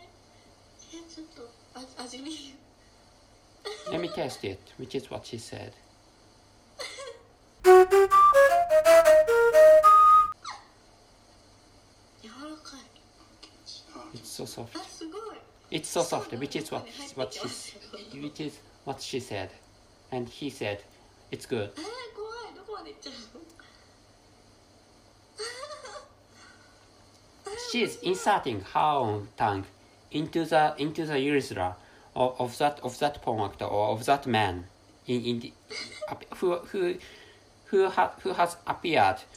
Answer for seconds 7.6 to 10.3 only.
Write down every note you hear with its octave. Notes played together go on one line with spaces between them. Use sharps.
F#4
G4
D6
C#5
F5
D#5
E5
D#5
A#4
D#5
D#6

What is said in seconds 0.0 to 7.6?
えー、ちょっとあ味見 Let me test it, which is what she said.